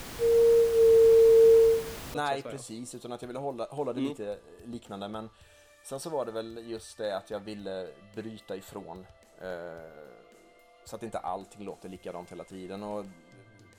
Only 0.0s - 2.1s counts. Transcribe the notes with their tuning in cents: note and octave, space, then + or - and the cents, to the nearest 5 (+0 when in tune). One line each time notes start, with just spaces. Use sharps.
A#4 -10
A#4 -45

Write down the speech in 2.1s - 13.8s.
Nej, precis. Utan att jag ville hålla, hålla det mm. lite liknande. Men sen så var det väl just det att jag ville bryta ifrån. Eh, så att inte allting låter likadant hela tiden. Och